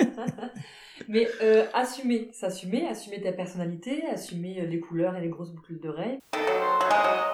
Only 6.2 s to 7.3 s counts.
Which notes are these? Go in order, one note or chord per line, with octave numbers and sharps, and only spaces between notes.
D#3 A4
F#3
C5
F#3
G#3 D#5
F#3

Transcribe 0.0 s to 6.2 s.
Mais euh, assumer, s'assumer, assumer ta personnalité, assumer les couleurs et les grosses boucles d'oreilles,